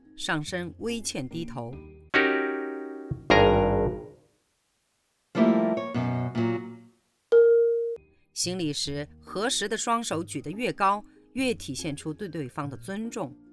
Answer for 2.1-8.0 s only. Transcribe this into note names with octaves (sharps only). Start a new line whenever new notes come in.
C#4 D#4 F#4 G4 A#4
G#1 G2 G#4 A#4 A#5
F3 G3 A3 A#3 E4 G4
C#5
F#2 B2
A#2 F#3
A#4